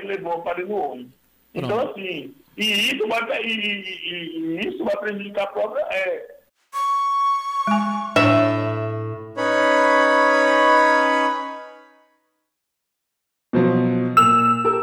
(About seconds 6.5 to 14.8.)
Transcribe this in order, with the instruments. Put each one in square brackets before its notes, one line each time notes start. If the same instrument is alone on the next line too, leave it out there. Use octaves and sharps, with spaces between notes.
[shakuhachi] C#6
[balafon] G#3 G#5
[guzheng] A2 [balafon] D4 [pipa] E5
[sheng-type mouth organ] C#4 D#4 B4 C#5 B5
[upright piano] B2 F3 F#3
[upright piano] A#2 F7 [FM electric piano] E6
[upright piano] G4 A4 A#4